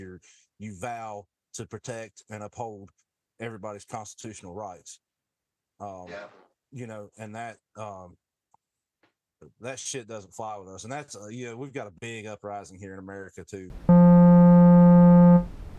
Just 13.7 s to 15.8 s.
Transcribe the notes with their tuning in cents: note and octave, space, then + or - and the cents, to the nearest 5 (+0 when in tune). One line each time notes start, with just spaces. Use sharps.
F3 +5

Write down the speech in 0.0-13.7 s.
You're you vow to protect and uphold everybody's constitutional rights. Um, Yeah. you know, and that um, that shit doesn't fly with us. And that's uh, you know, we've got a big uprising here in America too.